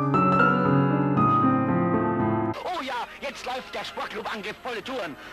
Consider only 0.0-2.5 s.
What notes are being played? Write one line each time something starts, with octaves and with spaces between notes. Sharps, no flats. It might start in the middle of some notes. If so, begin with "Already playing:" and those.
Already playing: C#3 D4 D6
F#3 E6
E6
B3 F6
C#3
D4
A2 D#6
C4
F3
A3
A2